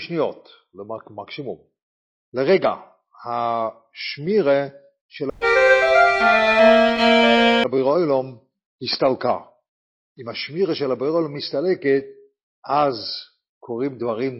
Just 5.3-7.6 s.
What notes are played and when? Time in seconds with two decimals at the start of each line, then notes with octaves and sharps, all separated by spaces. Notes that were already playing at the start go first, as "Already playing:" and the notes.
5.42 G4 A#4
5.55 C5
5.69 C5
5.82 E5
5.95 F5
6.20 A3 F5
6.33 E5
6.46 E5
6.59 A#3
6.97 A#3 E5
7.10 E5
7.22 D5
7.36 C5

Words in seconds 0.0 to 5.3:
שניות, למקסימום. לרגע, השמירה של